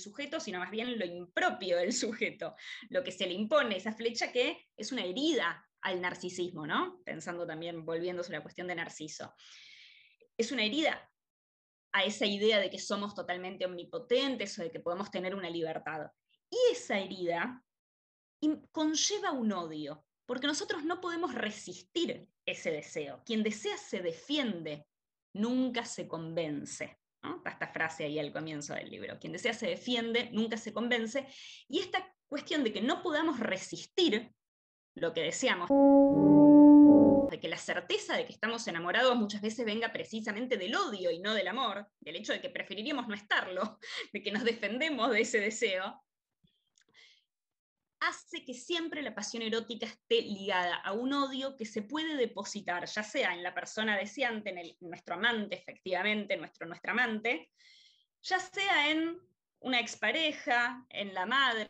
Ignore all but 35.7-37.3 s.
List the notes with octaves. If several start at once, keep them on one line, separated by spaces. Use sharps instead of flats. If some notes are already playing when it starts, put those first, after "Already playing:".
Already playing: C#4
G2 D#3 G#3 D4
A1 G2 E3 A3 C4 C#4